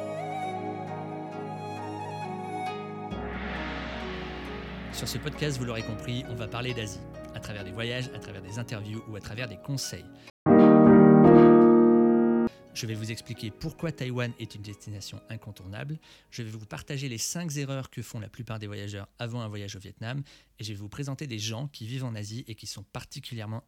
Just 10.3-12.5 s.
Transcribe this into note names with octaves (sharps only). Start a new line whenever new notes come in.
D#3 G3 A#3 D#4
D#3 G3 A#3 D#4
F3 A#3 D#4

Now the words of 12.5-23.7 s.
Je vais vous expliquer pourquoi Taïwan est une destination incontournable, je vais vous partager les 5 erreurs que font la plupart des voyageurs avant un voyage au Vietnam, et je vais vous présenter des gens qui vivent en Asie et qui sont particulièrement